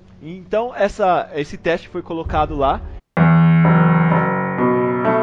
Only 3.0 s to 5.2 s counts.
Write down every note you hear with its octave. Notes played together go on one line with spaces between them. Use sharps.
E2
F#1
F#1
B2
A3